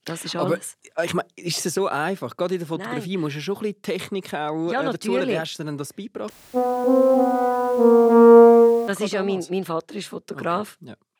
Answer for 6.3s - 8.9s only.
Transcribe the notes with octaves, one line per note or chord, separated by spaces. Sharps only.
B3
C4
B3
A#3
A#3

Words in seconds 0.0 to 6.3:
Das ist Aber alles. ich meine, ist es so einfach? Gerade in der Fotografie Nein. musst du schon ein bisschen Technik auch Ja, äh, dazu natürlich. Wie hast du denn das beigebracht?